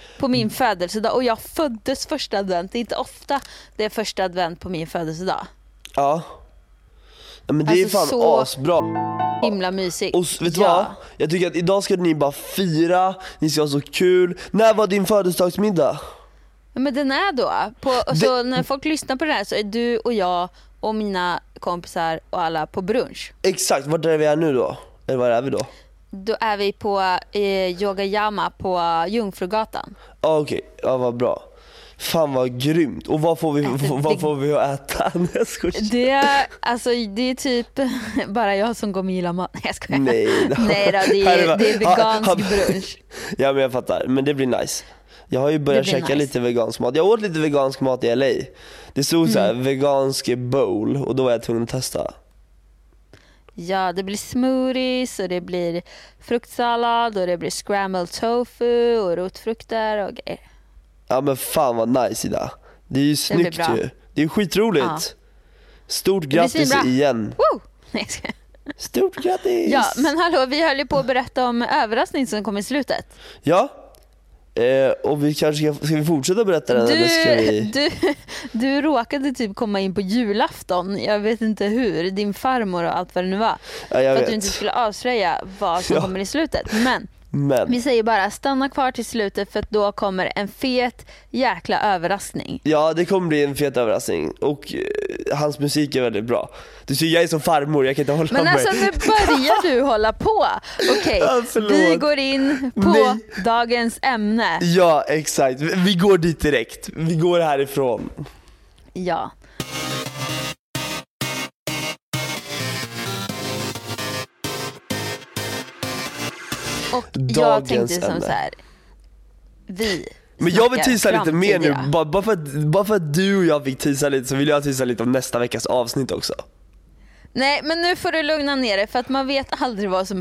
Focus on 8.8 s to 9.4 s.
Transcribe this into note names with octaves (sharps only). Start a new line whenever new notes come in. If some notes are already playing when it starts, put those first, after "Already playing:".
Already playing: A2 E3 A5 C6
F#5 A5
F#5 A5